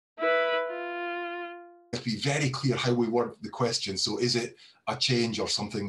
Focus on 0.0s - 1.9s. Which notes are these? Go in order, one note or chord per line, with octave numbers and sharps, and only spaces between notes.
E4 B4
F4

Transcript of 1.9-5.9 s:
have to be very clear how we word the question. So is it a change or something